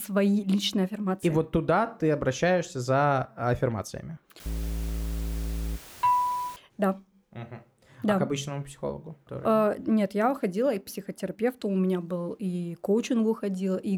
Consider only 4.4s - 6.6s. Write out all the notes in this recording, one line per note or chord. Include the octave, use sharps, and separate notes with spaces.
A1
B5